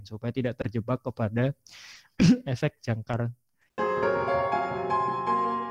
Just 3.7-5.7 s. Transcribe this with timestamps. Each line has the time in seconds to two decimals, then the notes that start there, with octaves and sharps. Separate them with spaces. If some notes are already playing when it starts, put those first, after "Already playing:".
3.78 F#3 G#4 C5
3.97 C3
4.03 A#4 C#5
4.16 C3
4.28 C#5 F5
4.34 C3
4.52 F#3 F5 G#5
4.71 C3
4.89 C3 G#5 C6
5.08 F#3
5.27 A#3 G#5 C6
5.45 A#3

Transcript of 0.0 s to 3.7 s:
supaya tidak terjebak kepada efek jangkar